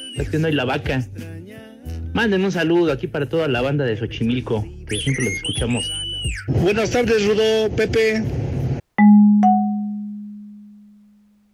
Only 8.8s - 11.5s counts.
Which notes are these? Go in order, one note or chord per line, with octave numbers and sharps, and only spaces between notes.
G#3
F#5